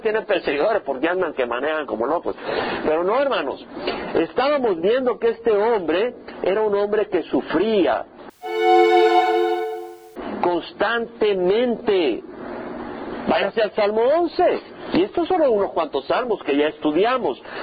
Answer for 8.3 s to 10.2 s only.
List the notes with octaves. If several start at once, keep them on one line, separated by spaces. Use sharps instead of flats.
F4 A4 F#5